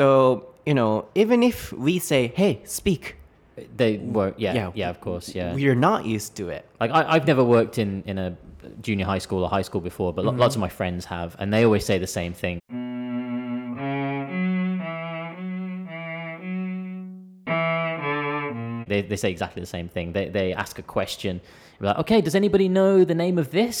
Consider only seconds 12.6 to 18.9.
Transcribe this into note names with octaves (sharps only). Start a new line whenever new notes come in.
B2
C#3
F#3
E3
F#3
E3
F#3
E3
D3
A#2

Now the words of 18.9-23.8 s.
They they say exactly the same thing. They they ask a question. Like, okay, does anybody know the name of this?